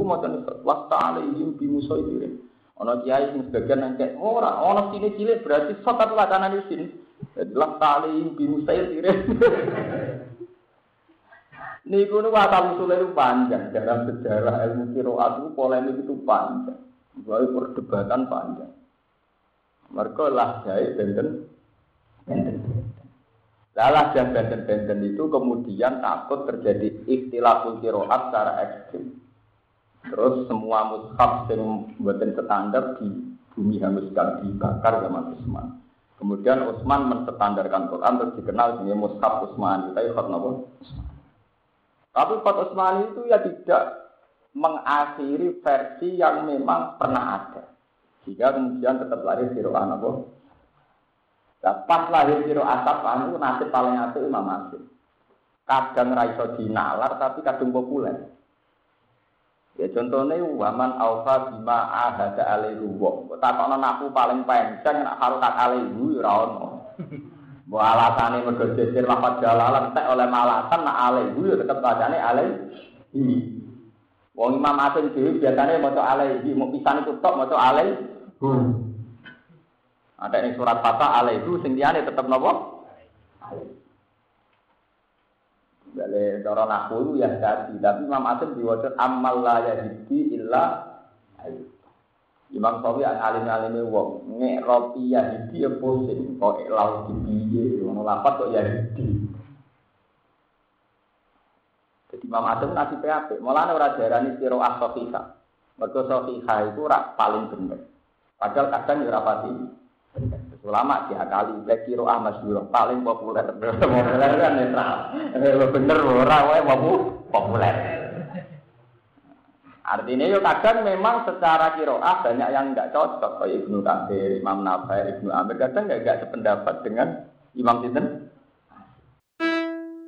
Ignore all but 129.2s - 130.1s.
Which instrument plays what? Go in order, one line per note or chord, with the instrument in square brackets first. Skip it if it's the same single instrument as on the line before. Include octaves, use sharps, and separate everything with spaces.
[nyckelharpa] E4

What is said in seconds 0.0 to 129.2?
mau tanya Las ta'alihim bi musaidirin. Ono kiai sing sebagian nangkep ora, ono sini cilik berarti sok tapi wacana di sini. Tali bingung saya sirih. Niku nu asal usulnya itu panjang dalam sejarah ilmu kiroat itu polemik itu panjang, bahwa perdebatan panjang. Mereka lah jahit benten, benten. Lalah dan benten-benten itu kemudian takut terjadi ikhtilaful kiroat secara ekstrim. Terus semua mushaf yang buatin standar di bumi hanguskan dibakar zaman Utsman. Kemudian Utsman menstandarkan Quran terus dikenal sebagai mushaf Utsman. Ikut nopo Tapi Khot Utsman itu ya tidak mengakhiri versi yang memang pernah ada. Jika kemudian tetap lahir di rohan apa? Nah, pas lahir di asap itu nasib paling asli Imam Asim. Kadang raiso dinalar tapi kadang populer. Ya contohnya waman alfa bima ahada alaihi wa. Takokno naku paling penceng nak harukat alaihi ora ono. Mbok alasane mergo jejer lafaz jalalan tek oleh malasan nak alaihi ya tetep bacane alaihi. Wong Imam Asim dhewe biasane maca alaihi, mau pisan itu tok maca alaihi. Ada yang surat Fatah alaihi sing liyane tetep napa? Jadi cara nahu ya jadi, tapi Imam Asim diwajib amal la yahdi illa Imam Sawi yang alim alime wong ngek roti yahdi ya pusing kok lau di piye ngono lapat kok yahdi. Jadi Imam Asim nasi PAP, malah ora diarani sira as-sahihah. Mergo sahihah itu rak paling bener. Padahal kadang ya ora pati. Ulama diakali, baik kiro Ahmad Duro paling populer. populer kan netral. Bener ora wae populer. Artinya yo kadang memang secara kiroah banyak yang nggak cocok kayak Ibnu Katsir, Imam Nawawi, Ibnu Amir kadang nggak nggak sependapat dengan Imam Sinten.